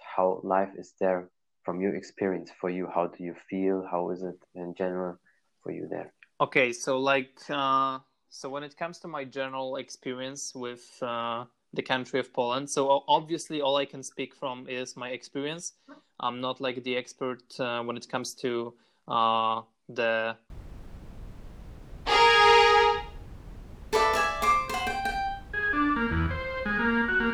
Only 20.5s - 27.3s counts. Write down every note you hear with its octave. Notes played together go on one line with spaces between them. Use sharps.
G#4 A#4
A4 B4 D5 E5
D5 E5 G#5
C5 D6
C5 F#5
G5
G5
G#4
D4
A#3
E2
C5
G#3
A#3
F#4
A#3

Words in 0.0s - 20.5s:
how life is there from your experience for you. How do you feel? How is it in general for you there? Okay, so like, uh, so when it comes to my general experience with uh, the country of Poland. So obviously, all I can speak from is my experience. I'm not like the expert uh, when it comes to uh, the